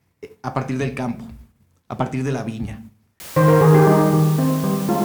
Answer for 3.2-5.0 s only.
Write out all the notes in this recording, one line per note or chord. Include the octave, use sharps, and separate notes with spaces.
D#3 C5
A#4
D#3 G#4
G4
G3 D#4
D#3
C4
G3
G#3 F4